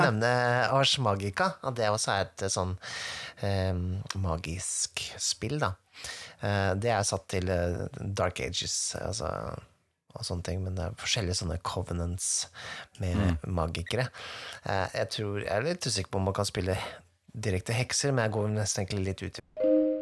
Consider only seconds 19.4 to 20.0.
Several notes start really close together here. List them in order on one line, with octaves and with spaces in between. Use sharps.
D#5 C5 D#4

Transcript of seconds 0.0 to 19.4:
nevne Ars Magica. At det også er et eh, sånn eh, magisk spill, da. Eh, det er satt til eh, Dark Ages, altså og sånne ting, men det er forskjellige sånne covenants med magikere. Eh, jeg tror, jeg er litt usikker på om man kan spille direkte hekser, men jeg går nesten litt ut